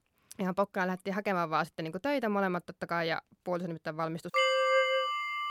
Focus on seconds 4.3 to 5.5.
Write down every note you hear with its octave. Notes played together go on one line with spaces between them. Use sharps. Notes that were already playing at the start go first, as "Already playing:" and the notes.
C5 D6 C7 F#7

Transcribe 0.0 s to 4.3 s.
ihan pokkaan lähdettiin hakemaan vaan sitten niin töitä molemmat totta kai ja puoliso nimittäin valmistui